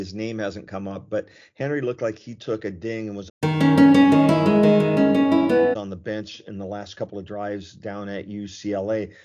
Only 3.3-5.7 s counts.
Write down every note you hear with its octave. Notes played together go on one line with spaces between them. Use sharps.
D#3
C#4
C#4
C#4
D#3
E4
G#3
D#3
G#3
C#4
C#4
E4
B3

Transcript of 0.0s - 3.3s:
His name hasn't come up, but Henry looked like he took a ding and was